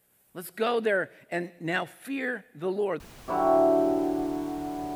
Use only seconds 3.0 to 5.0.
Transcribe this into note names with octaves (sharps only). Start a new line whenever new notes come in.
D3 F#3 E4 G4